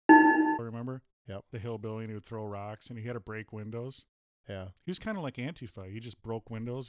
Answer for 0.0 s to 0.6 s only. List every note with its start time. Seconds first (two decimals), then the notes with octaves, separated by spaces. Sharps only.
0.09 D#4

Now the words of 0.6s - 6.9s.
Remember? Yep. The hillbilly and he would throw rocks and he had to break windows. yeah. He was kind of like Antifa. He just broke windows.